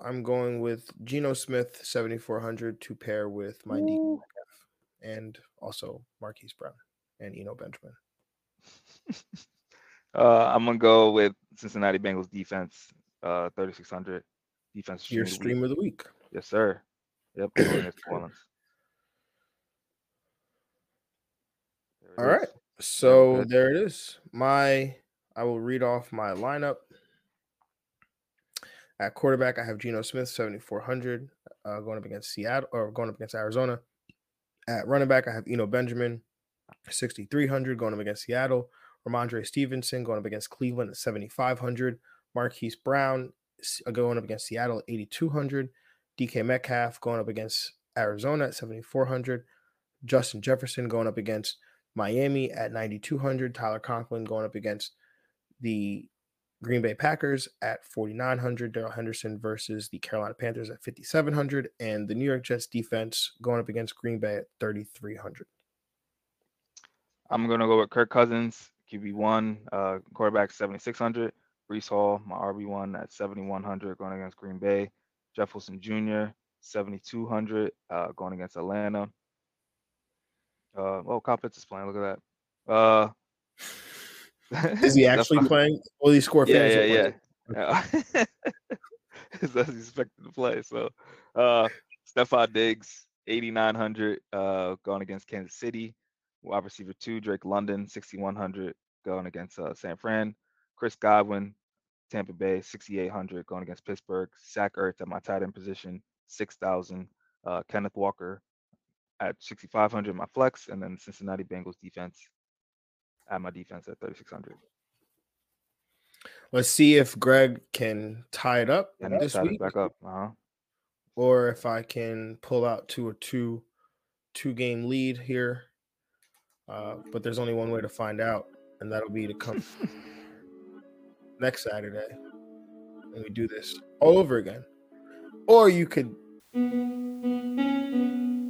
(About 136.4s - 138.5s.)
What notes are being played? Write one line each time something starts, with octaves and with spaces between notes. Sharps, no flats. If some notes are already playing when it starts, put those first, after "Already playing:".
B3
B3
C#4
B3